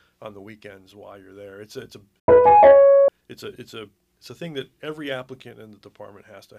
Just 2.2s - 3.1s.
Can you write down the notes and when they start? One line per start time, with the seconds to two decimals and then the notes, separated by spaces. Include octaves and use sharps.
2.28 B4
2.45 G#5
2.63 C#5